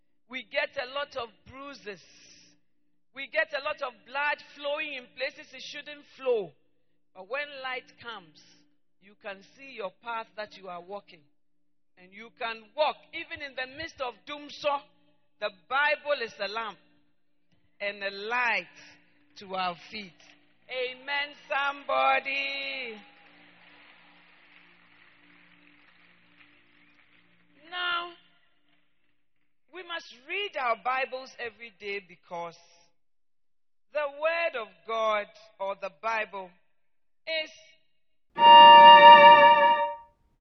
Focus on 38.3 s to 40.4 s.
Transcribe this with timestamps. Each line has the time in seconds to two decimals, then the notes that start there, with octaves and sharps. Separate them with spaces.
38.40 D5 A#5